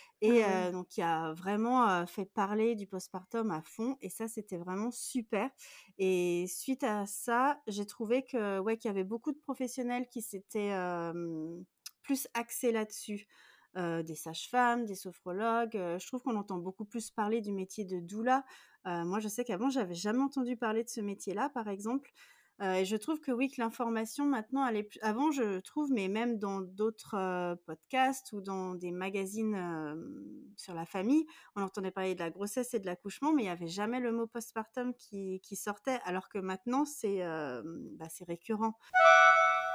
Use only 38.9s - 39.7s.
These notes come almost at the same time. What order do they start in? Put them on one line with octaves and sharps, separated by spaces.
F#5 E5 D6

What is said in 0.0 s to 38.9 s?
et Ah ouais. heu, donc qui a vraiment, fait parler du postpartum à fond et ça, c'était vraiment super et suite à ça, j'ai trouvé que, ouais, qu'il y avait beaucoup de professionnels qui s'étaient, plus axés là-dessus des sages-femmes, des sophrologues, je trouve qu'on entend beaucoup plus parler du métier de doula. Moi, je sais qu'avant, j'avais jamais entendu parler de ce métier-là, par exemple. Euh, et je trouve que oui, que l'information maintenant, elle est plus... avant, je trouve, mais même dans d'autres euh, podcasts ou dans des magazines euh, sur la famille, on entendait parler de la grossesse et de l'accouchement, mais il n'y avait jamais le mot postpartum qui, qui sortait, alors que maintenant, c'est bah, c'est récurrent.